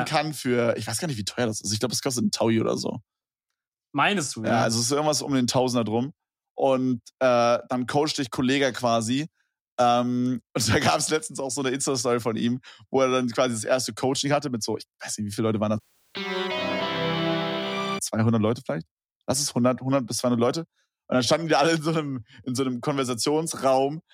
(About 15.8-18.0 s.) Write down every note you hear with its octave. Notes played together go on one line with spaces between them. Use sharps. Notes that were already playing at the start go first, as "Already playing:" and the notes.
F#3 G3 B5
G2 C3 D#4 E4
E3 G3 E4
D6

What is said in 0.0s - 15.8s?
kann für, ich weiß gar nicht, wie teuer das ist. Ich glaube, das kostet ein Taui oder so. Meinst du, Ja, also es ist irgendwas um den Tausender drum. Und äh, dann coacht dich Kollega quasi. Ähm, und da gab es letztens auch so eine Insta-Story von ihm, wo er dann quasi das erste Coaching hatte mit so, ich weiß nicht, wie viele Leute waren da?